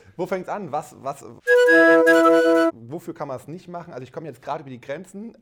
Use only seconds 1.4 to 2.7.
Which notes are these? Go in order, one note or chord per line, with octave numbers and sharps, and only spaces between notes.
B4 G#6
F#6
E4 G#6
B4
E4 G#6
F#6
B4 E6
F#6
E4
F#6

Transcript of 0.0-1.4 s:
wo fängt es an? Was, was,